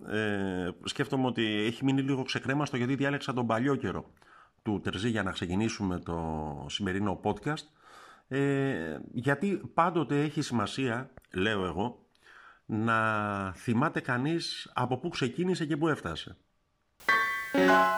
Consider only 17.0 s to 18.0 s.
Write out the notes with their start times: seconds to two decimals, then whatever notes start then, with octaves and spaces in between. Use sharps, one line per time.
17.09 C#6 G6 A6 B6
17.54 F#3 C#4
17.68 E5 G#5 C6 F#6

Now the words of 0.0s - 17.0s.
ε, σκέφτομαι ότι έχει μείνει λίγο ξεκρέμαστο γιατί διάλεξα τον παλιό καιρό του Τερζή για να ξεκινήσουμε το σημερινό podcast ε, γιατί πάντοτε έχει σημασία, λέω εγώ, να θυμάται κανείς από πού ξεκίνησε και πού έφτασε.